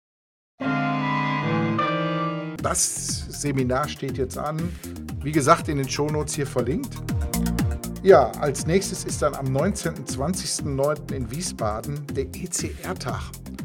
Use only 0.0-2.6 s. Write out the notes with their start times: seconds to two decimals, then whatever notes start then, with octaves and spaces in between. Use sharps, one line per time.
0.61 D3 G#3 C4 F5
1.01 B5
1.43 A2 E3
1.79 D#3 E3 C5 D5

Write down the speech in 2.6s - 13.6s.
das Seminar steht jetzt an. Wie gesagt, in den Shownotes hier verlinkt. Ja, als nächstes ist dann am 19. und 20.09. in Wiesbaden der ECR-Tag.